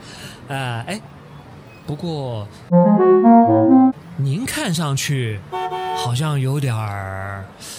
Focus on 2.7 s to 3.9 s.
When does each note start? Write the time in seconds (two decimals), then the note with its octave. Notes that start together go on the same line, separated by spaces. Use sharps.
2.71 F3
2.85 G#3
2.98 F#4
3.23 A#3
3.47 A2
3.68 C4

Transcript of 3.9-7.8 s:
您看上去好像有点儿，